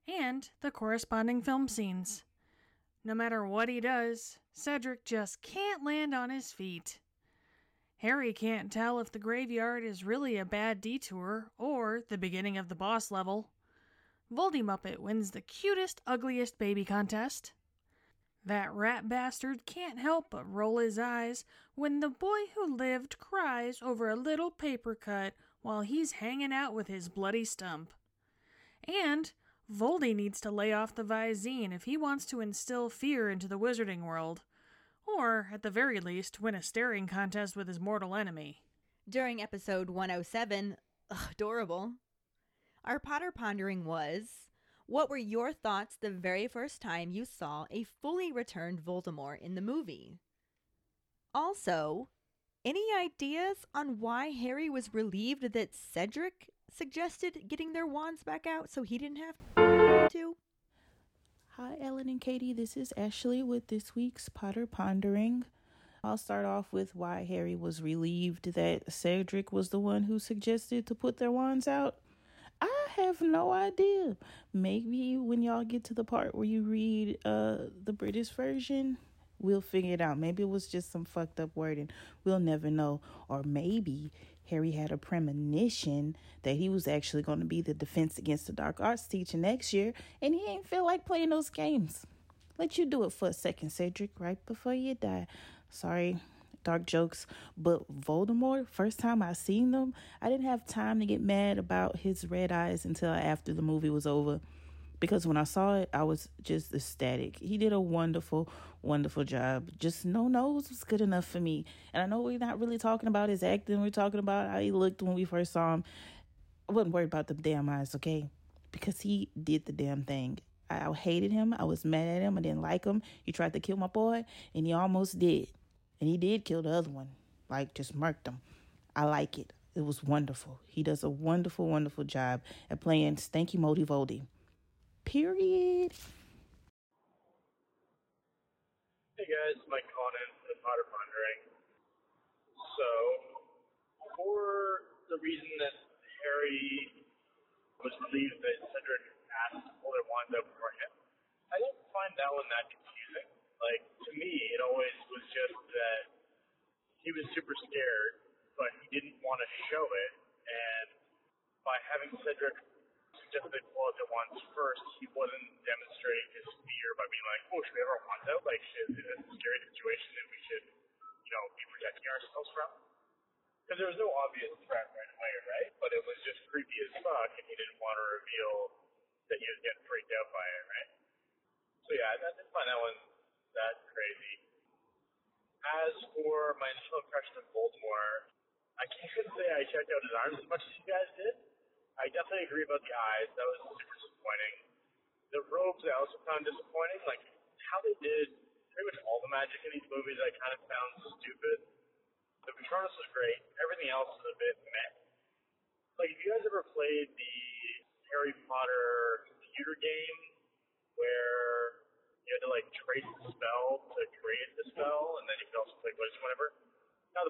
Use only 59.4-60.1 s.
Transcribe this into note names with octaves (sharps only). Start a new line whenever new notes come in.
F#2 F4 A4
A4
C#3 D#4 F#4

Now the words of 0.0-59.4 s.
and the corresponding film scenes. No matter what he does, Cedric just can't land on his feet. Harry can't tell if the graveyard is really a bad detour or the beginning of the boss level. Voldy Muppet wins the cutest, ugliest baby contest. That rat bastard can't help but roll his eyes when the boy who lived cries over a little paper cut while he's hanging out with his bloody stump. And Voldy needs to lay off the Visine if he wants to instill fear into the wizarding world, or, at the very least, win a staring contest with his mortal enemy. During episode 107, ugh, adorable, our Potter pondering was what were your thoughts the very first time you saw a fully returned Voldemort in the movie? Also, any ideas on why Harry was relieved that Cedric suggested getting their wands back out so he didn't have